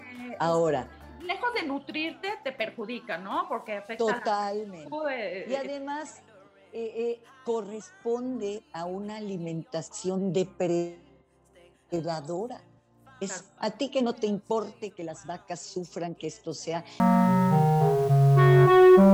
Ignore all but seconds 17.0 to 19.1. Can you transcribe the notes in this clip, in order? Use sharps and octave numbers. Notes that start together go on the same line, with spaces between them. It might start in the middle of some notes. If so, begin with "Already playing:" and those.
Already playing: F#3 A#3
C3
D#3
C#3
C#3
F#4
F#4
G3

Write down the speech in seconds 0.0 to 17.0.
Eh, Ahora, lejos de nutrirte, te perjudica, ¿no? Porque afecta. Totalmente. y además, eh, eh, corresponde a una alimentación depredadora. Es a ti que no te importe que las vacas sufran, que esto sea,